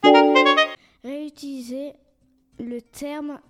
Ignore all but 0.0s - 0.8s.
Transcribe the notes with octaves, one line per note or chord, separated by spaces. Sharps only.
D4 F#4 G#4 A4 D5 G5
A#4
C5
C#5
D#5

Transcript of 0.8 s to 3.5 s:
réutiliser le terme